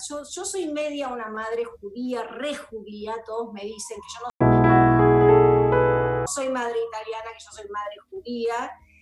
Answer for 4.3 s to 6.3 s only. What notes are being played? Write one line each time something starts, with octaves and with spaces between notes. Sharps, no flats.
B1 B2 G#3 B3 E4
E4
F#4
G#4
G#4
A4
B4